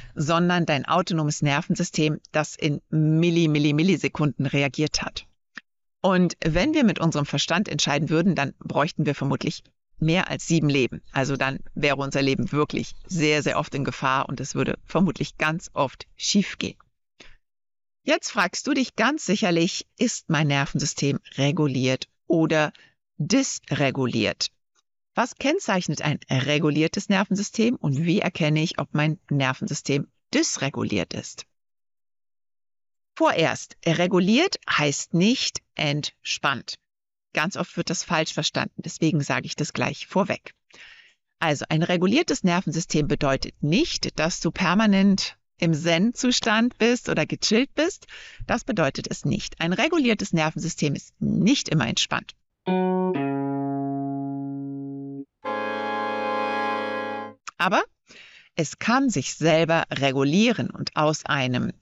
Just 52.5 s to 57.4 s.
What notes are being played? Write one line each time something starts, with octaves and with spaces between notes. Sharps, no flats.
F#3
C#3
G#2 A3 C#4 C5 G#5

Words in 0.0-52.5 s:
sondern dein autonomes Nervensystem, das in Milli, Milli, Millisekunden reagiert hat. Und wenn wir mit unserem Verstand entscheiden würden, dann bräuchten wir vermutlich mehr als sieben Leben. Also dann wäre unser Leben wirklich sehr, sehr oft in Gefahr und es würde vermutlich ganz oft schiefgehen. Jetzt fragst du dich ganz sicherlich, ist mein Nervensystem reguliert oder dysreguliert? Was kennzeichnet ein reguliertes Nervensystem und wie erkenne ich, ob mein Nervensystem dysreguliert ist? Vorerst, reguliert heißt nicht entspannt. Ganz oft wird das falsch verstanden, deswegen sage ich das gleich vorweg. Also ein reguliertes Nervensystem bedeutet nicht, dass du permanent im Zen-Zustand bist oder gechillt bist. Das bedeutet es nicht. Ein reguliertes Nervensystem ist nicht immer entspannt.